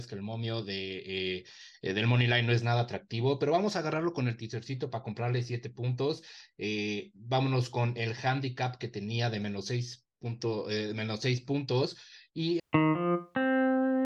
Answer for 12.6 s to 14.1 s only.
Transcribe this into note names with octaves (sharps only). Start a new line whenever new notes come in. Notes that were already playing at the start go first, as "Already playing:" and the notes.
D#3
F3
C4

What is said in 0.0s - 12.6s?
es que el momio de, del Money Line no es nada atractivo, pero vamos a agarrarlo con el teasercito para comprarle siete puntos. vámonos con el handicap que tenía de menos seis, punto, menos seis puntos. Y